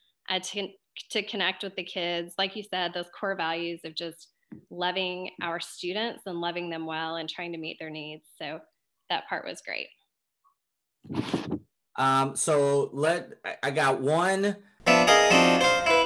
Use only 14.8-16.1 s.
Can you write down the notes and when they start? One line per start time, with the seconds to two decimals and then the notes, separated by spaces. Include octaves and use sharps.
14.87 F3 B3 D4 E5
15.07 G#4 A#4 D#5 F5
15.30 F3 C4 D4 D#4 F#4
15.61 C5 F5
15.86 E4 B4